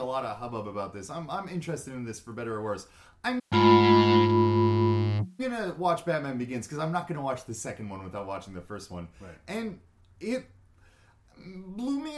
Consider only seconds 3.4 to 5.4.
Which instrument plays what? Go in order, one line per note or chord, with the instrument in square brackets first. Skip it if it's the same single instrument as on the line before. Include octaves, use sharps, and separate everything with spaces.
[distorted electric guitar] G#2 [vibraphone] A3 F4 B5